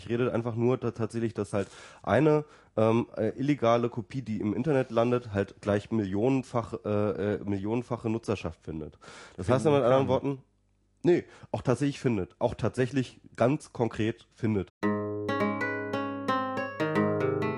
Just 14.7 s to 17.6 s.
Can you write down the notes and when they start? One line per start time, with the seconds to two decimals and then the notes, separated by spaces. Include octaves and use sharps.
14.83 G#2
15.29 C#4
15.40 G#3
15.61 B4
15.93 C#4
16.28 C4
16.57 C#5
16.80 D#3
16.95 G#2
17.20 C3
17.42 A3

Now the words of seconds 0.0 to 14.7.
Ich rede einfach nur da, tatsächlich, dass halt eine ähm, äh, illegale Kopie, die im Internet landet, halt gleich millionenfach, äh, äh, millionenfache Nutzerschaft findet. Das heißt mit anderen Worten, Nee, auch tatsächlich findet. Auch tatsächlich ganz konkret findet.